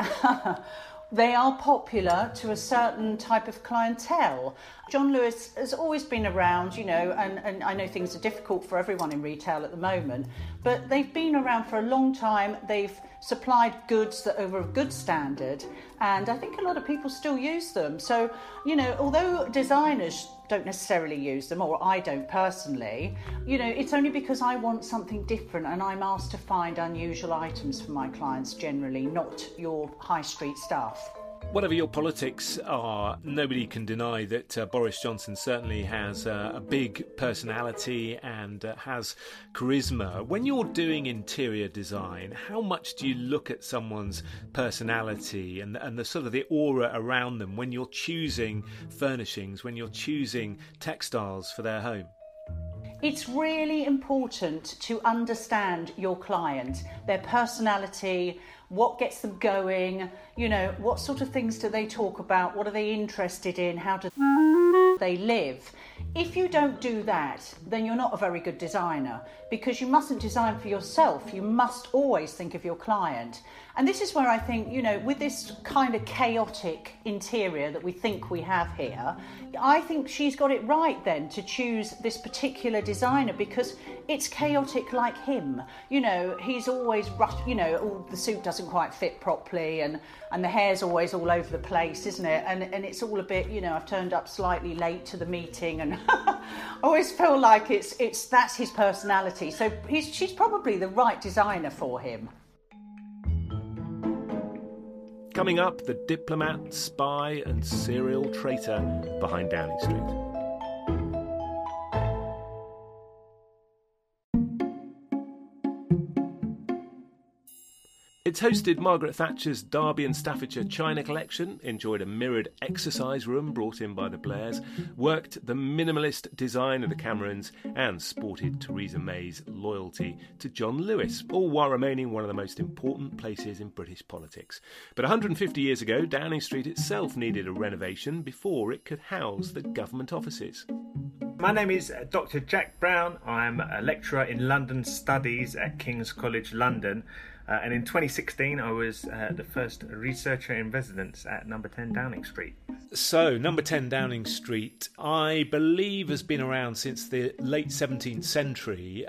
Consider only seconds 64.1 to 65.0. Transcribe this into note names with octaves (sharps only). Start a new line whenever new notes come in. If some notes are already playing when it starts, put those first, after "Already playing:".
C#4
D#4
F4
F#4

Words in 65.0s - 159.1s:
they live. If you don't do that, then you're not a very good designer because you mustn't design for yourself. You must always think of your client. And this is where I think, you know, with this kind of chaotic interior that we think we have here, I think she's got it right then to choose this particular designer because it's chaotic like him. You know, he's always rushed, you know, all, the suit doesn't quite fit properly and, and the hair's always all over the place, isn't it? And, and it's all a bit, you know, I've turned up slightly late to the meeting and I always feel like it's, it's, that's his personality. So he's, she's probably the right designer for him. Coming up, the diplomat, spy, and serial traitor behind Downing Street. It's hosted Margaret Thatcher's Derby and Staffordshire China collection, enjoyed a mirrored exercise room brought in by the Blairs, worked the minimalist design of the Camerons, and sported Theresa May's loyalty to John Lewis, all while remaining one of the most important places in British politics. But 150 years ago, Downing Street itself needed a renovation before it could house the government offices. My name is uh, Dr. Jack Brown. I'm a lecturer in London Studies at King's College London. Uh, and in 2016, I was uh, the first researcher in residence at number 10 Downing Street. So, number 10 Downing Street, I believe, has been around since the late 17th century,